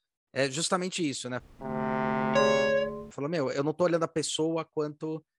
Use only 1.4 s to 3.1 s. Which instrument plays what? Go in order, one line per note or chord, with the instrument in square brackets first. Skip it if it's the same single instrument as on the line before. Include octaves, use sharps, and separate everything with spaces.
[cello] D2 [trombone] C3
[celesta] G#4 D5 C6 [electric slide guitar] C#5